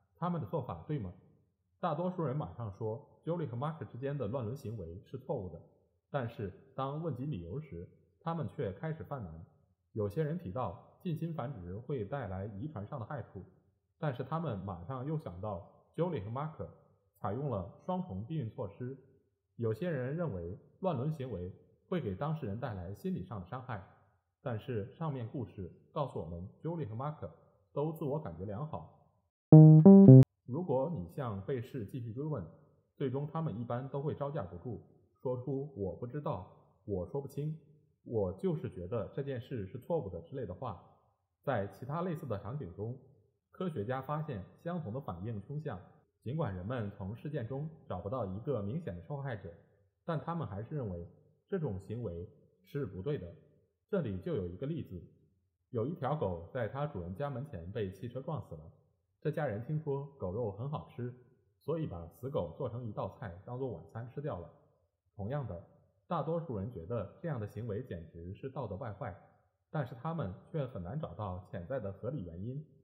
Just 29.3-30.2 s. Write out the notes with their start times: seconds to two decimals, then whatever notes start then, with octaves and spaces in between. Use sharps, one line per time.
29.52 D#3
29.86 G3
30.08 C3